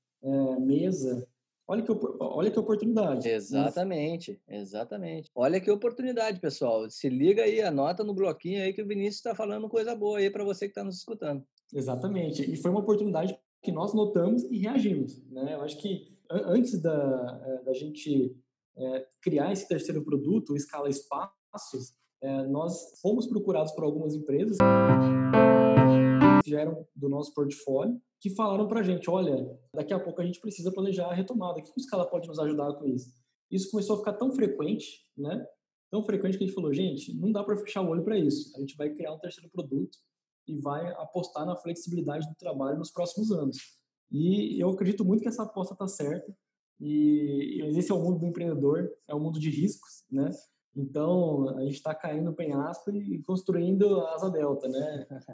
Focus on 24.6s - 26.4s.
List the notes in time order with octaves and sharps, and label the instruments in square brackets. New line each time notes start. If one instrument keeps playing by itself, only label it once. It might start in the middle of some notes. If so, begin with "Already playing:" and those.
Already playing: [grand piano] A2 G3 C4
C3
A3 C4
C3
G3 D4